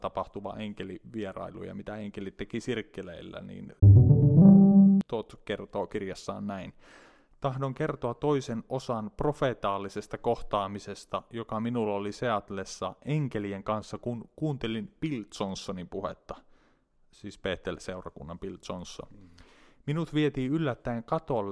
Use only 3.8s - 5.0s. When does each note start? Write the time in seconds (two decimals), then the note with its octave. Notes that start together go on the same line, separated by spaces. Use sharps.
3.82 G2
3.96 B2
4.09 D3
4.23 D3
4.37 E3
4.42 G3